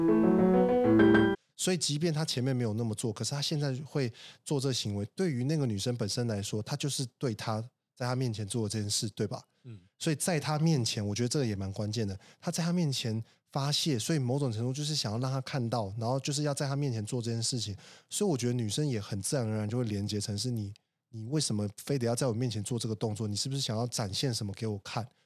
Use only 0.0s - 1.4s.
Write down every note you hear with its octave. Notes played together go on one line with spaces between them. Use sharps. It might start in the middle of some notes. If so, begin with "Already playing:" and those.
Already playing: E3
A3
F#3
F#3
B3
B3
A2
G3 G6
G3 G6